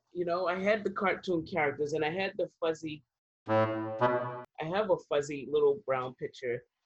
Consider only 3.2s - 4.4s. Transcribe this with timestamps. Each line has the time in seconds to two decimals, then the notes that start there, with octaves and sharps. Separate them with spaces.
3.48 A2
4.01 B2